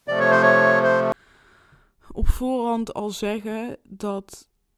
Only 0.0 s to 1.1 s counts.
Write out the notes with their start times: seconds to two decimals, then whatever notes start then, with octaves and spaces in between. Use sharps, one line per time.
0.08 C3 F3 A3 D5
0.20 C#5
0.31 C5
0.42 C#5
0.83 C5